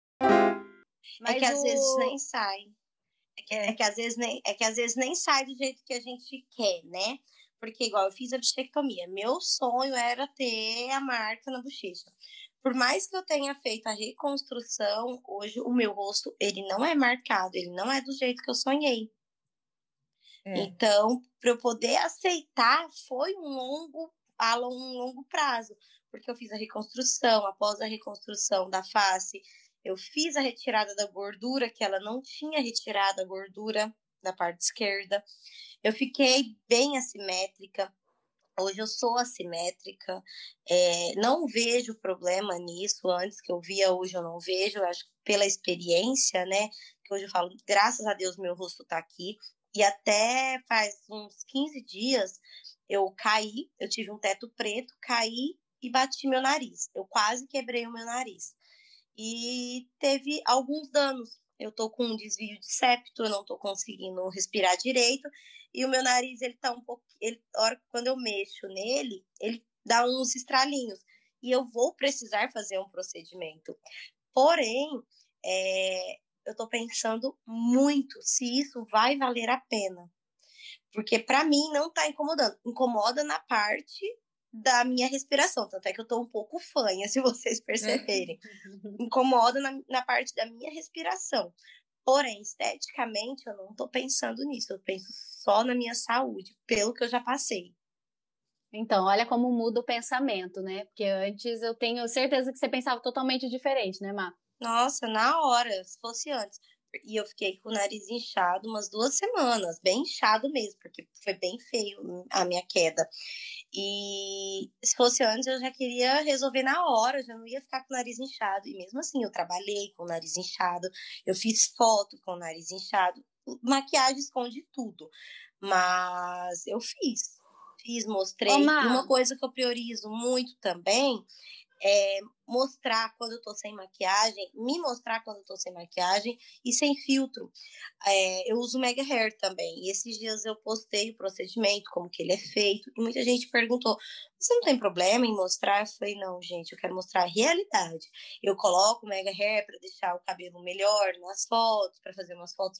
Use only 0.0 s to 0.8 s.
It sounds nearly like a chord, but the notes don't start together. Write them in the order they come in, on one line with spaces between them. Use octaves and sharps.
C4 G4 E4 G#3 F4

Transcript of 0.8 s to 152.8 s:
Mas é que o... às vezes nem sai. É que, é que, às vezes nem, é que às vezes nem sai do jeito que a gente quer, né? Porque, igual, eu fiz a bichectomia. Meu sonho era ter a marca na bochecha por mais que eu tenha feito a reconstrução, hoje o meu rosto ele não é marcado, ele não é do jeito que eu sonhei. É. Então, para eu poder aceitar, foi um longo, um longo prazo, porque eu fiz a reconstrução, após a reconstrução da face, eu fiz a retirada da gordura, que ela não tinha retirado a gordura da parte esquerda. Eu fiquei bem assimétrica, Hoje eu sou assimétrica, é, não vejo problema nisso. Antes que eu via, hoje eu não vejo. Acho que pela experiência, né? Que hoje eu falo, graças a Deus, meu rosto tá aqui. E até faz uns 15 dias eu caí, eu tive um teto preto, caí e bati meu nariz. Eu quase quebrei o meu nariz. E teve alguns danos eu tô com um desvio de septo, eu não tô conseguindo respirar direito, e o meu nariz, ele tá um pouco, ele, hora, quando eu mexo nele, ele dá uns estralinhos, e eu vou precisar fazer um procedimento. Porém, é, eu tô pensando muito se isso vai valer a pena. Porque para mim não tá incomodando. Incomoda na parte da minha respiração. Tanto é que eu tô um pouco fanha, se vocês perceberem. Incomoda na, na parte da minha respiração. Porém, esteticamente, eu não tô pensando nisso. Eu penso só na minha saúde, pelo que eu já passei. Então, olha como muda o pensamento, né? Porque antes eu tenho certeza que você pensava totalmente diferente, né, Má? Nossa, na hora, se fosse antes. E eu fiquei com o nariz inchado umas duas semanas, bem inchado mesmo, porque foi bem feio a minha queda. E se fosse antes, eu já queria resolver na hora, já não ia ficar com o nariz inchado. E mesmo assim, eu trabalhei com o nariz inchado, eu fiz foto com o nariz inchado. Maquiagem esconde tudo, mas eu fiz. Fiz, mostrei. Ô, uma coisa que eu priorizo muito também é, mostrar quando eu tô sem maquiagem, me mostrar quando eu tô sem maquiagem e sem filtro. É, eu uso Mega Hair também. E esses dias eu postei o procedimento, como que ele é feito, e muita gente perguntou: você não tem problema em mostrar? Eu falei, não, gente, eu quero mostrar a realidade. Eu coloco Mega Hair para deixar o cabelo melhor nas fotos, para fazer umas fotos